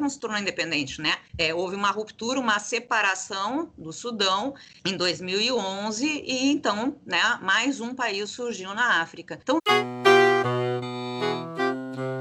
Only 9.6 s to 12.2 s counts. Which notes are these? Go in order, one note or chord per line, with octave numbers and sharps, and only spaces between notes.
B2 F#4 G#4
B2 F4 G4
B2
B2
E3 F#4 G#4
C3 F4 G4
C3